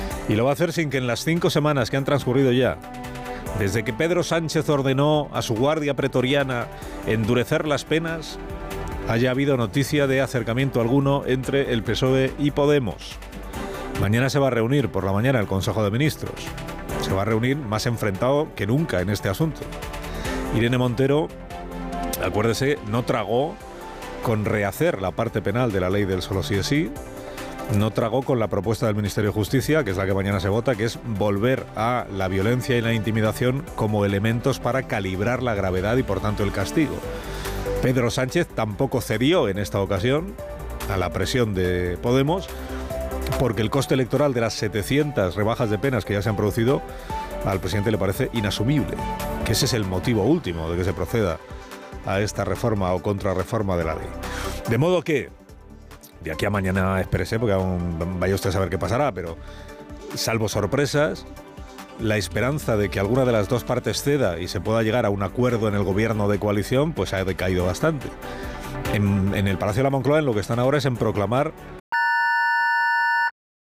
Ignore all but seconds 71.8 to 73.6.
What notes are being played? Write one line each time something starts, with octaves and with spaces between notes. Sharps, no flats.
A#5 F#6 A6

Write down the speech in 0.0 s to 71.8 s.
Y lo va a hacer sin que en las cinco semanas que han transcurrido ya, desde que Pedro Sánchez ordenó a su guardia pretoriana endurecer las penas, haya habido noticia de acercamiento alguno entre el PSOE y Podemos. Mañana se va a reunir por la mañana el Consejo de Ministros. Se va a reunir más enfrentado que nunca en este asunto. Irene Montero, acuérdese, no tragó con rehacer la parte penal de la ley del solo sí es sí, no tragó con la propuesta del Ministerio de Justicia, que es la que mañana se vota, que es volver a la violencia y la intimidación como elementos para calibrar la gravedad y por tanto el castigo. Pedro Sánchez tampoco cedió en esta ocasión a la presión de Podemos porque el coste electoral de las 700 rebajas de penas que ya se han producido al presidente le parece inasumible, que ese es el motivo último de que se proceda a esta reforma o contrarreforma de la ley. De modo que, de aquí a mañana expresé, porque aún vaya usted a saber qué pasará, pero salvo sorpresas, la esperanza de que alguna de las dos partes ceda y se pueda llegar a un acuerdo en el gobierno de coalición, pues ha decaído bastante. En, en el Palacio de la Moncloa en lo que están ahora es en proclamar